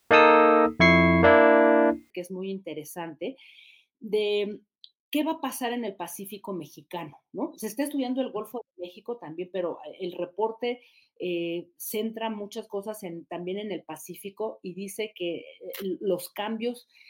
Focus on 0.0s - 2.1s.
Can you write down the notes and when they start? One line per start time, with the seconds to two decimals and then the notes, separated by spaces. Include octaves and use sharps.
0.11 A#3 D#4 A4 D#6 E6
0.80 F2 E4 C#6 C7
1.23 A#3 D4 E4